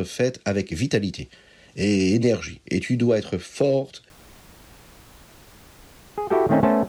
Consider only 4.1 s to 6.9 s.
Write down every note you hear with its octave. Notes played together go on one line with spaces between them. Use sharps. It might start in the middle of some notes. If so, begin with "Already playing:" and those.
G#4
E4 F#4 G4 A4 G5
D#3 A3 C4 C#4 D#4
A3 B3 C#4 A4 C5 A5